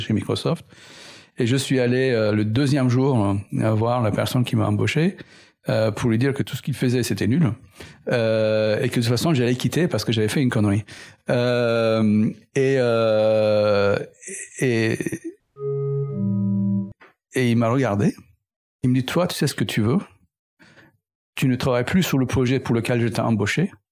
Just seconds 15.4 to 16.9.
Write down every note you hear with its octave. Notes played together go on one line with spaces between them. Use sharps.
C#3 G#4
A2 G3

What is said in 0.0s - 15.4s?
chez Microsoft. Et je suis allé le deuxième jour voir la personne qui m'a embauché pour lui dire que tout ce qu'il faisait c'était nul et que de toute façon j'allais quitter parce que j'avais fait une connerie. et, et